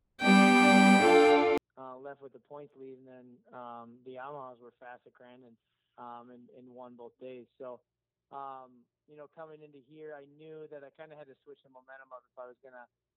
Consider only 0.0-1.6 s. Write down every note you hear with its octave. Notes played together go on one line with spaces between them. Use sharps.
G3 B3 D4 G5
D4 F4 A4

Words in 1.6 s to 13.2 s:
uh, left with the points lead, and then um, the Yamahas were fast at Crandon um, and, and won both days. So, um, you know, coming into here, I knew that I kind of had to switch the momentum up if I was gonna